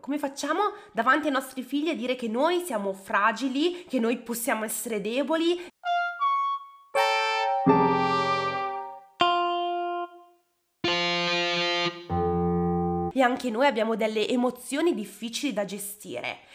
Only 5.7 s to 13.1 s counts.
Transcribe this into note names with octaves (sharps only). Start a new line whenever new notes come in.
F5
C#6
A4 C#5 G5 A#5 D7
F1 G4 G#4 A5 D6
F4
F4 C5
F2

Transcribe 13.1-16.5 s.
e anche noi abbiamo delle emozioni difficili da gestire?